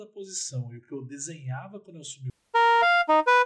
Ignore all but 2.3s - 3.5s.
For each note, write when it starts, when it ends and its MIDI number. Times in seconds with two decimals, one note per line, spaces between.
2.54 2.82 70
2.82 3.01 77
3.09 3.20 63
3.27 3.42 71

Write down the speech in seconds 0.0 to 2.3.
da posição e o que eu desenhava quando eu assumi